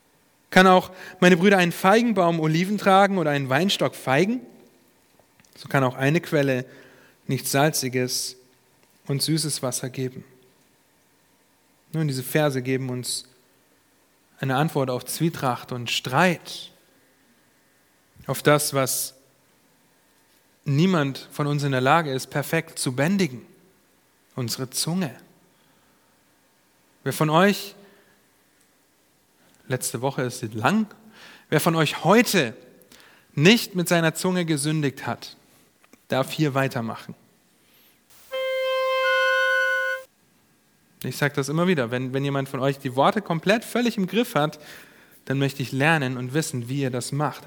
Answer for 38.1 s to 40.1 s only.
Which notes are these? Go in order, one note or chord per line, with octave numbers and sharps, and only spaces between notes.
C5
F#6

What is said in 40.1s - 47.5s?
Ich sage das immer wieder, wenn, wenn jemand von euch die Worte komplett völlig im Griff hat, dann möchte ich lernen und wissen, wie ihr das macht.